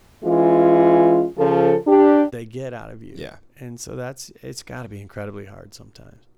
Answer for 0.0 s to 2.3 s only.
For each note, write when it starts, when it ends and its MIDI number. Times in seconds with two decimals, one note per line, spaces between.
0.24 1.24 52
0.24 1.24 56
0.24 1.24 61
0.24 1.24 65
1.38 1.74 49
1.38 1.74 53
1.38 1.74 69
1.87 2.23 62
1.87 2.23 67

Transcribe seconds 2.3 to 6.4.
they get out of you. Yeah. And so that's it's got to be incredibly hard sometimes.